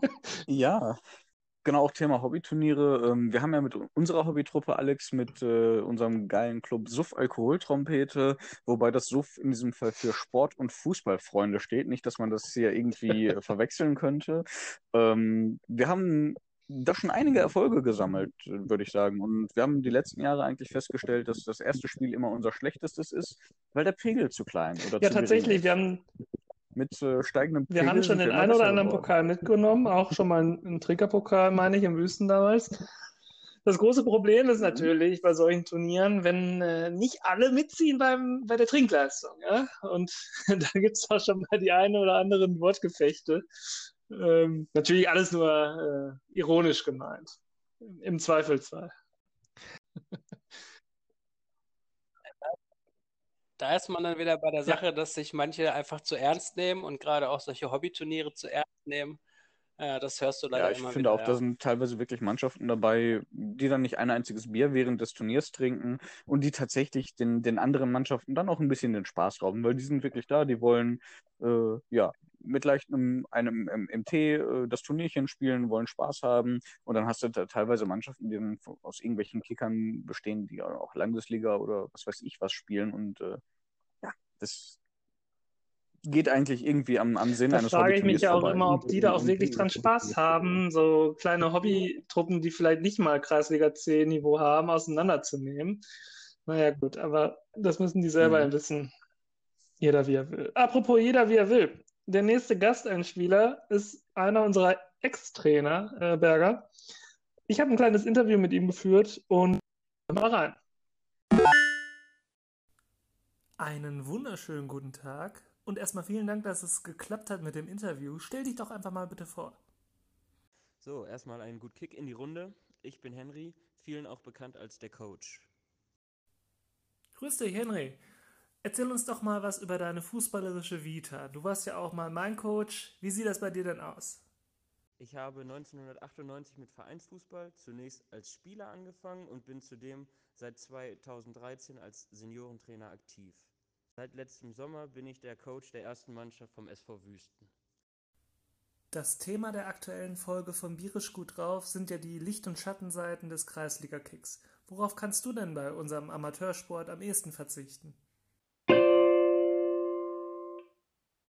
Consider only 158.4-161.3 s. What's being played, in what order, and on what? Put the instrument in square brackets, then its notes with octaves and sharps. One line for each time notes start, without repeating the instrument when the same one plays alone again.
[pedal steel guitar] F4 C5 D5 G6